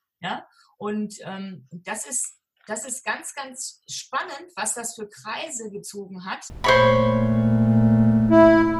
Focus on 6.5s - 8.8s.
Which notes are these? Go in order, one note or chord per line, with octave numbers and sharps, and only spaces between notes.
A#2 A3 C5 C#5 B5
E4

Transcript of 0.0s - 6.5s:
Ja, und ähm, das ist das ist ganz, ganz spannend, was das für Kreise gezogen hat.